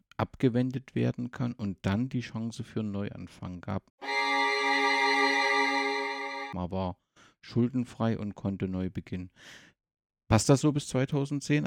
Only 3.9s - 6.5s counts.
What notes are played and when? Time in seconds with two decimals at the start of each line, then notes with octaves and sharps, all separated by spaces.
4.04 C#4 G#4 A#5 D6 B6 C7